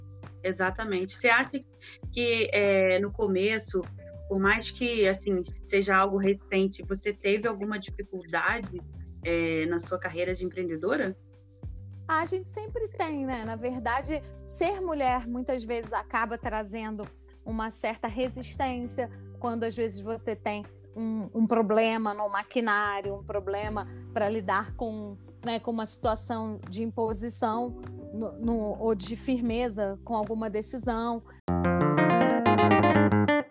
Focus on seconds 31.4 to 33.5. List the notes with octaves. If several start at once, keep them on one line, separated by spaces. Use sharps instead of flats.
F2
F3
D3
F3 D#4
A#3 F4
C4 D#4
A#3
G#2 F4 G#4
F4 G#4
G#2
D#4 G4
G#2 D4 F4
D#4
G#2 D4
G#2
D4